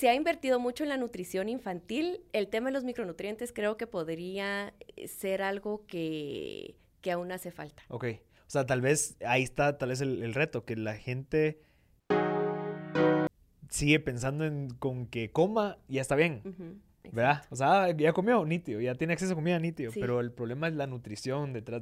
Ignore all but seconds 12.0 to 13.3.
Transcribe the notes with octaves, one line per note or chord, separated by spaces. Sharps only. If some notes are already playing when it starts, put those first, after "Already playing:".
D#3 F#3 D#4 F#4 G#4
D#3 F#3 D#4 F#4 B4